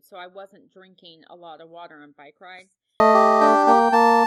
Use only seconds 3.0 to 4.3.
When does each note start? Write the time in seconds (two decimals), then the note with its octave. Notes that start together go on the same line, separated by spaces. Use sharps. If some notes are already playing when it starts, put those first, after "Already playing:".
Already playing: A3 D#5
3.14 G4
3.41 D4 G5
3.67 A#3 G5
3.92 A#3 A5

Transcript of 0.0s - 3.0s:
So I wasn't drinking a lot of water on bike rides.